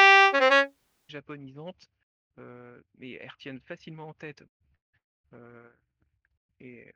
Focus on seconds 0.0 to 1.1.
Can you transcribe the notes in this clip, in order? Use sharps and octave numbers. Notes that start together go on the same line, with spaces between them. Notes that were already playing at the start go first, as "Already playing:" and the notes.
Already playing: G4
C#4
C4
C#4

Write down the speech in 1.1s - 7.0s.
japonisantes, mais elles retiennent facilement en tête. Et,